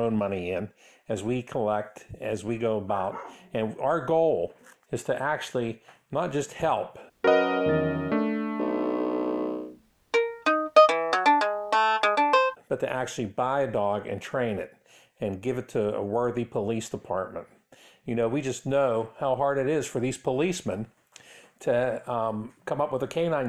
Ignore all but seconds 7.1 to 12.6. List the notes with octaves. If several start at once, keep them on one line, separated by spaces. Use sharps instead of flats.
F#2 F#4 A#4 B4 D#5 F#5
E2 D#3 A6
A3 D4
B1
A#4
D#4
D#5
E3
F#3
D4
G#3
A3
G#3
D4
C5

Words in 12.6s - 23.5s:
but to actually buy a dog and train it and give it to a worthy police department. You know, we just know how hard it is for these policemen to um, come up with a canine